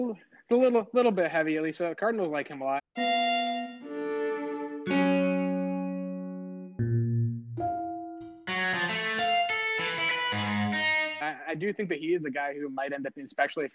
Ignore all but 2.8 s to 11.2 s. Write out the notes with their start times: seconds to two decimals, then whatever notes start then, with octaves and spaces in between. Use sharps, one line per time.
2.97 B3 F5 A#6
3.84 D4 A4
4.87 F#3 C#4
6.79 A#2
7.57 E4 F5
8.48 F#3
8.74 F3
8.89 A3
9.19 F5
9.50 A4
9.79 E3
9.98 E4
10.11 B4
10.32 G#2
10.73 D#4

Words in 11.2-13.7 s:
I, I, do think that he is a guy who might end up, especially if